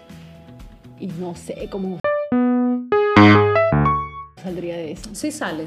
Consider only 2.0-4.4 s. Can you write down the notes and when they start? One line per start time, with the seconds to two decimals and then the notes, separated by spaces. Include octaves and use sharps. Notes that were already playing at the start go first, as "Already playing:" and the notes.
2.04 D5
2.32 B3
2.92 G#4
3.16 G#2
3.35 G#4
3.55 E5
3.72 D2
3.85 C#6